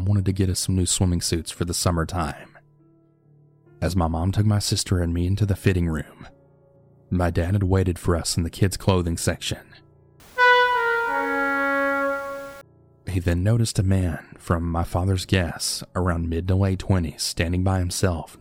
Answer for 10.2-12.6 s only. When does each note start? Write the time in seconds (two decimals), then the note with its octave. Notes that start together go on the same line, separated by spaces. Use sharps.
10.38 B4
10.74 A#4
11.09 C#4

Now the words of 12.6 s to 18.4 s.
He then noticed a man from my father's guess around mid to late 20s standing by himself